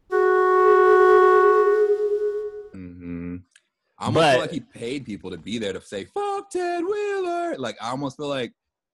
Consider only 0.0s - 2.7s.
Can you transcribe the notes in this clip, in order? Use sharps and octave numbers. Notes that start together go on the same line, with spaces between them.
F#4 G#4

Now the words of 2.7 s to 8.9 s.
hmm I almost But- feel like he paid people to be there to say "fuck Ted Wheeler." Like I almost feel like